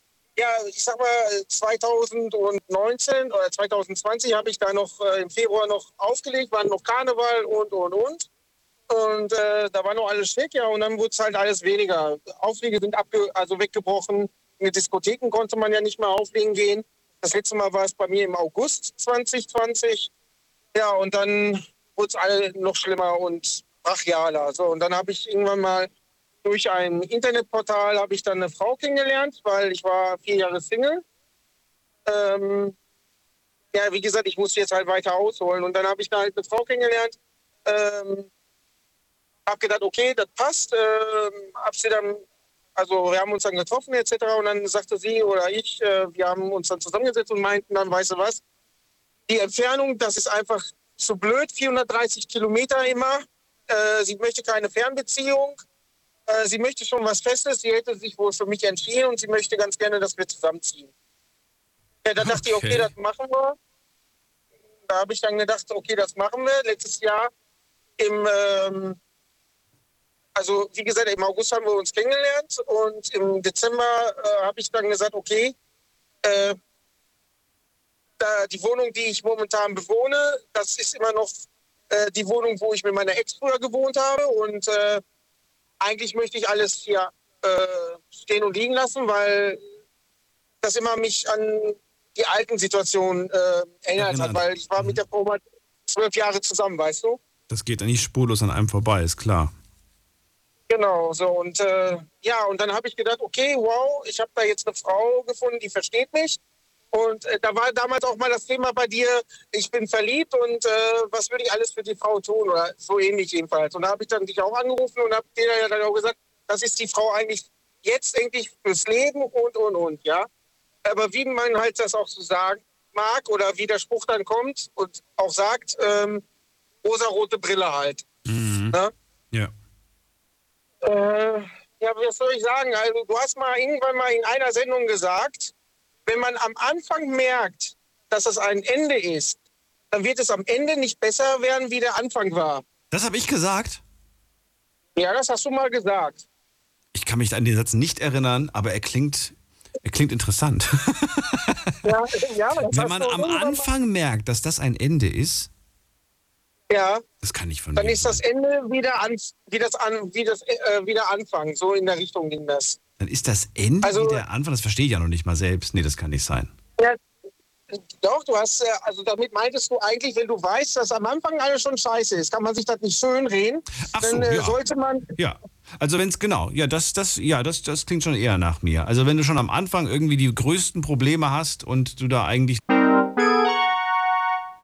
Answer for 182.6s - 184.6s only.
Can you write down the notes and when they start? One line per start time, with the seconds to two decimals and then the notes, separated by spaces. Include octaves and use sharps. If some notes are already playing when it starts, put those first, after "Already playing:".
182.69 G3 C4 D#4 A#4
183.17 B3 G#4 A4 G#6 D7
183.44 F#5 A#5 C#6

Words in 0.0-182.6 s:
ja, ich sag mal, 2019 oder 2020 habe ich da noch äh, im Februar noch aufgelegt, war noch Karneval und, und, und. Und äh, da war noch alles schick, ja, und dann wurde es halt alles weniger. Auflege sind abge also weggebrochen. Den Diskotheken konnte man ja nicht mehr auflegen gehen. Das letzte Mal war es bei mir im August 2020. Ja, und dann wurde es alle noch schlimmer und brachialer. So, und dann habe ich irgendwann mal durch ein Internetportal habe ich dann eine Frau kennengelernt, weil ich war vier Jahre Single. Ähm, ja, wie gesagt, ich musste jetzt halt weiter ausholen. Und dann habe ich da halt eine Frau kennengelernt. Ähm, habe gedacht, okay, das passt. Ähm, hab sie dann, also wir haben uns dann getroffen etc. Und dann sagte sie oder ich, äh, wir haben uns dann zusammengesetzt und meinten dann, weißt du was, die Entfernung, das ist einfach zu blöd, 430 Kilometer immer. Äh, sie möchte keine Fernbeziehung. Äh, sie möchte schon was Festes. Sie hätte sich wohl für mich entschieden und sie möchte ganz gerne, dass wir zusammenziehen. Ja, da dachte ich, okay, Okay. das machen wir. Da habe ich dann gedacht, okay, das machen wir. Letztes Jahr im, ähm, also wie gesagt, im August haben wir uns kennengelernt und im Dezember äh, habe ich dann gesagt, okay, äh, da die Wohnung, die ich momentan bewohne, das ist immer noch äh, die Wohnung, wo ich mit meiner Ex früher gewohnt habe und äh, eigentlich möchte ich alles hier äh, stehen und liegen lassen, weil das immer mich an die alten Situationen äh, erinnert hat, weil ich war mit der Frau mal zwölf Jahre zusammen, weißt du? Das geht ja nicht spurlos an einem vorbei, ist klar. Genau, so und äh, ja, und dann habe ich gedacht, okay, wow, ich habe da jetzt eine Frau gefunden, die versteht mich. Und äh, da war damals auch mal das Thema bei dir, ich bin verliebt und äh, was würde ich alles für die Frau tun oder so ähnlich jedenfalls. Und da habe ich dann dich auch angerufen und habe dir ja dann auch gesagt, das ist die Frau eigentlich jetzt eigentlich fürs Leben und und und, ja. Aber wie man halt das auch so sagen mag oder wie der Spruch dann kommt und auch sagt, ähm, rosarote Brille halt. Ne? Ja. Äh, ja, was soll ich sagen? Also, du hast mal irgendwann mal in einer Sendung gesagt, wenn man am Anfang merkt, dass es ein Ende ist, dann wird es am Ende nicht besser werden, wie der Anfang war. Das habe ich gesagt. Ja, das hast du mal gesagt. Ich kann mich an den Satz nicht erinnern, aber er klingt, er klingt interessant. Ja, ja, Wenn man am Anfang merkt, dass das ein Ende ist, Ja, das kann nicht von dann ist das. Ende wieder an, wie das an, wie das äh, wieder Anfang. So in der Richtung ging das. Dann ist das Ende Also- wie der Anfang. Das verstehe ich ja noch nicht mal selbst. Nee, das kann nicht sein. Ja, doch, du hast, äh, also damit meintest du eigentlich, wenn du weißt, dass am Anfang alles schon scheiße ist, kann man sich das nicht schön reden. Ach so, dann äh, ja. sollte man, Ja. Also wenn es genau, ja, das, das, ja, das, das klingt schon eher nach mir. Also wenn du schon am Anfang irgendwie die größten Probleme hast und du da eigentlich